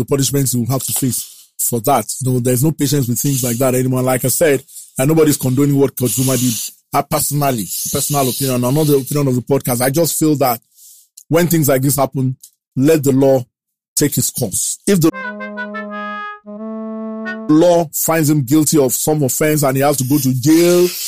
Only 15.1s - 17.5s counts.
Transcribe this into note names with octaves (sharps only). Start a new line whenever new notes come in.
G3 C5
G#3 B4
C5
B4
A4
G#4
G#3
A3
F#4